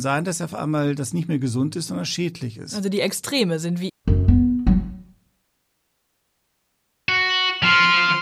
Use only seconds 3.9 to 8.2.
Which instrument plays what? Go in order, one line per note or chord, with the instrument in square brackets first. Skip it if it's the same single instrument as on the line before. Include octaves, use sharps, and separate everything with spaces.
[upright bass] F#2
B3
F#3
[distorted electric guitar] F#4
[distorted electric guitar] F3 [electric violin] C6 F6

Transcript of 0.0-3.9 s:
sein, dass auf einmal das nicht mehr gesund ist, sondern schädlich ist. Also die Extreme sind wie